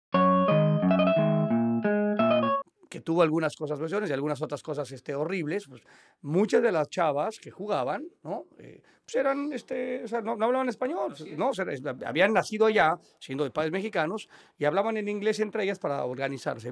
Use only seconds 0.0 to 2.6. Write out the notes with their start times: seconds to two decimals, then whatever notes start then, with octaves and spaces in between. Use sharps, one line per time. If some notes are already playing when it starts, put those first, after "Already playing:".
0.14 F#2 C#5
0.48 D#3 G#3 D#5
0.82 F#2
0.91 E5
0.99 D#5
1.07 E5
1.16 D#3 G#3
1.50 A#2
1.85 G#3
2.19 A#2 E5
2.31 D#5
2.43 C#5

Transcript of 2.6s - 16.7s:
que tuvo algunas cosas buenas y algunas otras cosas este, horribles, pues muchas de las chavas que jugaban, ¿no? Eh, pues eran, este, o sea, no, no hablaban español, ¿no? O sea, habían nacido allá, siendo de padres mexicanos, y hablaban en inglés entre ellas para organizarse.